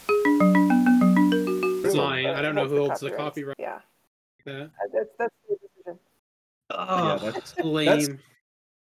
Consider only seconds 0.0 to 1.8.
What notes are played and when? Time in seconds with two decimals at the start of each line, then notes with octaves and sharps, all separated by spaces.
0.09 G#4
0.25 D4
0.40 F#3
0.55 D4
0.70 B3
0.86 B3
1.01 F#3
1.17 D4
1.32 A#4
1.47 F#4
1.63 F#4